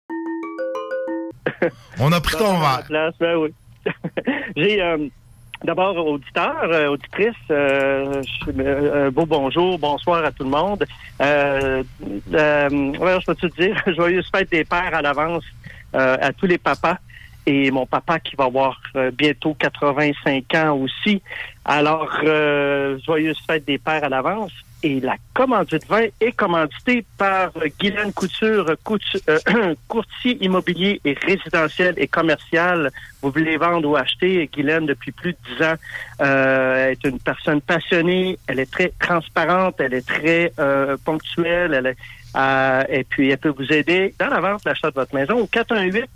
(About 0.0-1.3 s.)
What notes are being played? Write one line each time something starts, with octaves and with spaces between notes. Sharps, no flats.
E4
E4
G#4
C5
A4 C6
C5
E4